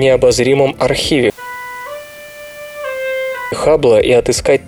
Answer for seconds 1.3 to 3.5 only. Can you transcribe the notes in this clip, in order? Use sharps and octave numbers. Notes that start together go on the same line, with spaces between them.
B4
D5
C5
B4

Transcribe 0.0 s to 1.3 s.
необозримом архиве